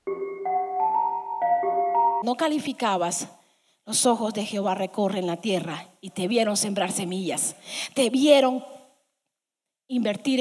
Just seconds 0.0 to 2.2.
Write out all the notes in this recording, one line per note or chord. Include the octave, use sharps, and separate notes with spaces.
G4
F#5
A5
A#5
F5
G4
A#5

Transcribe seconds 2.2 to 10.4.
no calificabas, los ojos de Jehová recorren la tierra y te vieron sembrar semillas, te vieron invertir